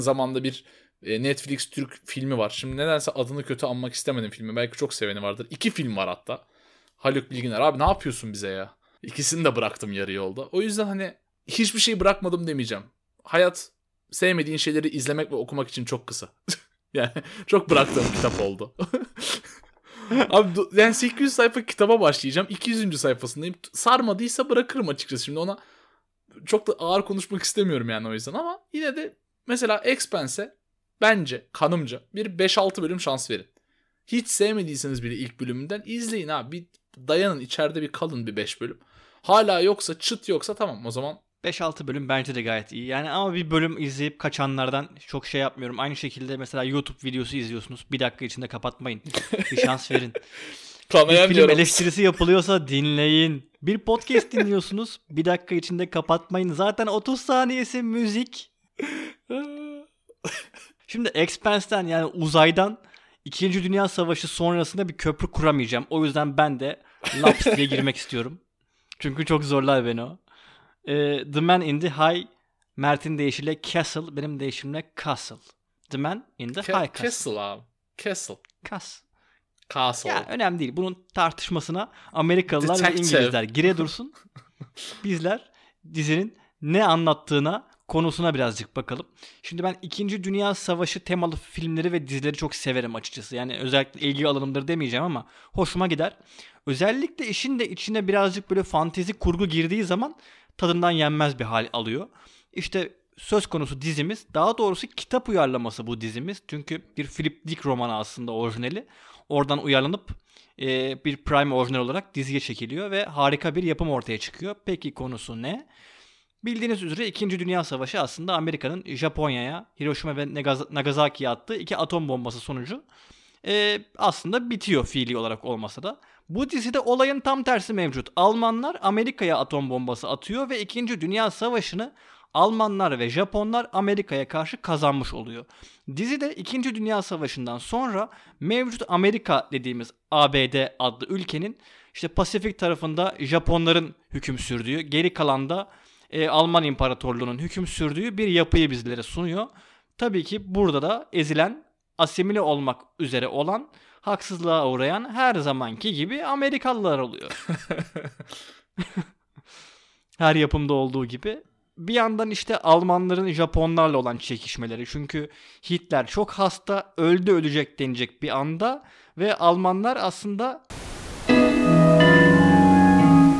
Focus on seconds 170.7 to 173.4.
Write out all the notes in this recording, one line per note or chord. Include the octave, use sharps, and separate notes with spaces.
B3 D4 E4 G#4 D#5 E5
E3
F#2 D4 F4 B5 A6
B2 D#3 G#5
E3 C#4 D#6